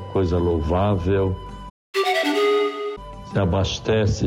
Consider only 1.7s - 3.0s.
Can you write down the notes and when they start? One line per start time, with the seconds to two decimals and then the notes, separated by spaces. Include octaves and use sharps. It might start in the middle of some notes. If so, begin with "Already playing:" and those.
1.95 G4
2.05 F#5
2.14 E5
2.24 D4
2.34 G#4